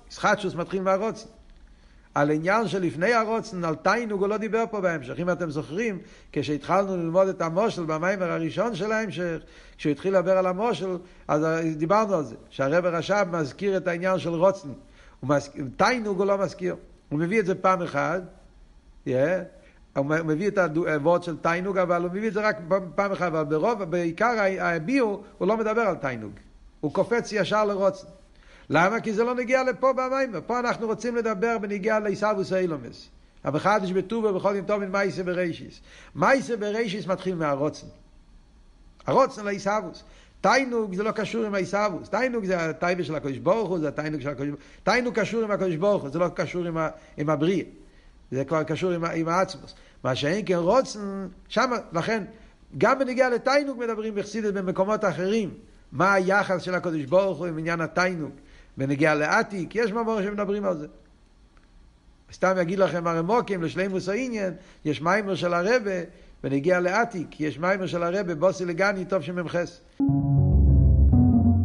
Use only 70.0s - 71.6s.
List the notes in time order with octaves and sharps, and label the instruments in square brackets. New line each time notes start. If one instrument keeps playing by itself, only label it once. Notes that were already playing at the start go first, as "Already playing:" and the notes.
Already playing: [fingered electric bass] C#4
C#3
C#3
F#2
C#2
C3
C#2
C#2
F#2 B3
F#2
A#3
A#3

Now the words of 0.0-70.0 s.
סחטשוס מתחיל מהרוצן. על עניין שלפני הרוצן, על תיינוג, הוא לא דיבר פה בהמשך. אם אתם זוכרים, כשהתחלנו ללמוד את המושל במיימר הראשון של ההמשך, כשהוא התחיל לדבר על המושל, אז דיברנו על זה, שהרב רש"ב מזכיר את העניין של רוצן. תיינוג הוא לא מזכיר. הוא מביא את זה פעם אחת, yeah, הוא מביא את הוורד של תיינוג, אבל הוא מביא את זה רק פעם אחת, אבל ברוב, בעיקר הביאו, הוא לא מדבר על תיינוג. הוא קופץ ישר לרוצן. למה? כי זה לא נגיע לפה במים. פה אנחנו רוצים לדבר בנגיע לעיסאוווס אילומס. המחדש בטובה בכל יום טוב מייסה ברישיס. מייסה ברישיס מתחיל מהרוצן. הרוצן לעיסאוווס. תיינוג זה לא קשור עם העיסאוווס. תיינוג זה הטייבה של הקדוש ברוך הוא, זה התיינוג של הקדוש ברוך הוא. תיינוג קשור עם הקדוש ברוך הוא, זה לא קשור עם, ה, עם הבריא. זה כבר קשור עם, עם העצמוס. מה שאין כן רוצן, שמה, לכן, גם בנגיע לתיינוג מדברים בחסידת במקומות אחרים. מה היחס של הקדוש ברוך הוא עם עניין התיינוג. בנגיע לעתיק, יש מאמר שמדברים על זה. סתם אגיד לכם הרמוקים לשלימוס העניין, יש מיימר של הרבה בנגיע לעתיק, יש מיימר של הרבה בוסי לגני טוב שמ"חס.